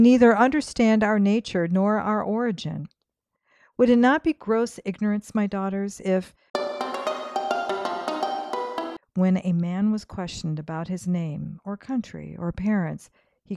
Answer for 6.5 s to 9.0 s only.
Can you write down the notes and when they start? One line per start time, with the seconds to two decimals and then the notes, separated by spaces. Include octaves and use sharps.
6.55 D5
6.81 C4
6.94 C#5
7.07 D#5
7.36 G5
7.51 F5
7.69 G3
7.85 F3
8.08 D#4
8.23 G5
8.53 B4
8.78 E4